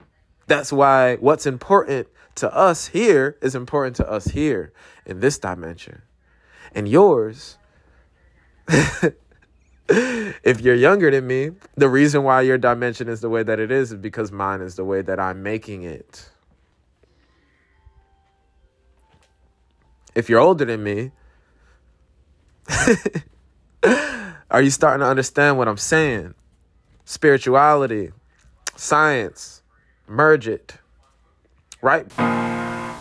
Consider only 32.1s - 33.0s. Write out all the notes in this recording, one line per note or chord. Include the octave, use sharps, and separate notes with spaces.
A#1 D#2 A#2 F3 D#6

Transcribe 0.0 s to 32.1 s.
That's why what's important to us here is important to us here in this dimension. And yours if you're younger than me, the reason why your dimension is the way that it is is because mine is the way that I'm making it. If you're older than me, are you starting to understand what I'm saying? Spirituality, science, merge it. Right